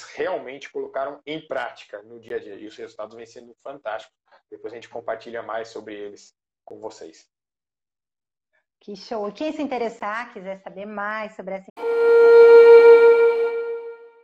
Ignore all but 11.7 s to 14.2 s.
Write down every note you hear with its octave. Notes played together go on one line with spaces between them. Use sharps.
A#4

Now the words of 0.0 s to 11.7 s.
realmente colocaram em prática no dia a dia. E os resultados vêm sendo fantásticos. Depois a gente compartilha mais sobre eles com vocês. Que show! Quem se interessar, quiser saber mais sobre essa